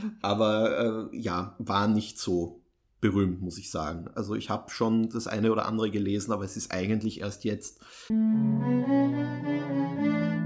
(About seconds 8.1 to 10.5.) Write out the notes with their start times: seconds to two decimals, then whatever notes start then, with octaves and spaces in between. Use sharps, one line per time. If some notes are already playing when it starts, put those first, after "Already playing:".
Already playing: A3
8.29 C#3 F#3
8.57 B3
8.86 B2 F#3 C#4
9.14 D4
9.42 C#3 E3 D4
9.71 C#4
9.98 A2 E3 D4